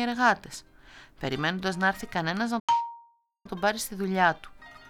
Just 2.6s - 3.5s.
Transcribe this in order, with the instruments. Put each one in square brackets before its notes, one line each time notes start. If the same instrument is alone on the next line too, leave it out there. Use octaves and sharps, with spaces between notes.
[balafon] A#5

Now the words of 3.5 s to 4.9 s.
τον πάρει στη δουλειά του.